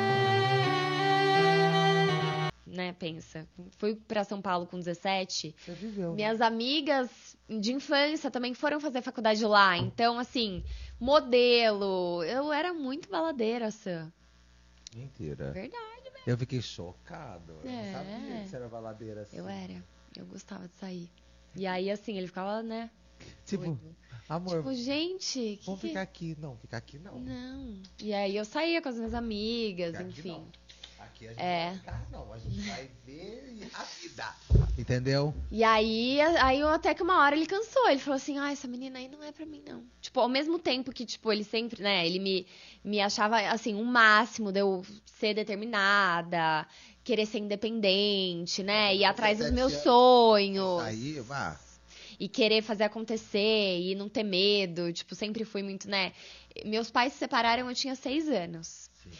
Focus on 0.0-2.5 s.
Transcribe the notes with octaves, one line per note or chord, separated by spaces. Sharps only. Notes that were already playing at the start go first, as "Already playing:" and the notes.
Already playing: A2 G4
C3
B2
A#2
C3
D3 F#4
G4
E3
G4
D#3 F#4
D#3
D#3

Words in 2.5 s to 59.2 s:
né, pensa, fui pra São Paulo com 17. Você viveu. né? Minhas amigas de infância também foram fazer faculdade lá. Então, assim, modelo. Eu era muito baladeira, Sam. Mentira. Verdade. Eu fiquei chocado. Eu É. não sabia que você era baladeira assim. Eu era. Eu gostava de sair. E aí, assim, ele ficava, né? Tipo, doido. amor, Tipo, gente, que vamos que... ficar aqui. Não, ficar aqui não. Não. E aí eu saía com as minhas amigas, Ficar enfim. Aqui a gente É. não vai ficar, não. A gente vai ver a vida. Entendeu? E aí, aí eu até que uma hora ele cansou. Ele falou assim, ah, essa menina aí não é pra mim, não. Tipo, ao mesmo tempo que, tipo, ele sempre, né, ele me, me achava, assim, o máximo de eu ser determinada, querer ser independente, né, ir atrás dos 17 meus sonhos. Aí, vá. e querer fazer acontecer e não ter medo. Tipo, sempre fui muito, né? Meus pais se separaram, eu tinha seis anos.